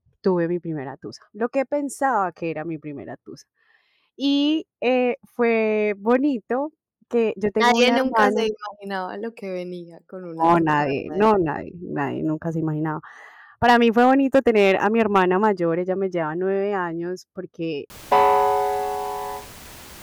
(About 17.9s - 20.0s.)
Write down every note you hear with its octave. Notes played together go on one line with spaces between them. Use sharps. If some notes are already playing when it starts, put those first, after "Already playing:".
G#4 C#5 F#5 A5 B5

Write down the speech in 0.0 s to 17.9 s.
tuve mi primera tusa, lo que pensaba que era mi primera tusa. Y eh, fue bonito que yo tengo Nadie nunca se imaginaba lo que venía con una. No, nadie, no, nadie, nadie nunca se imaginaba. Para mí fue bonito tener a mi hermana mayor, ella me lleva nueve años, porque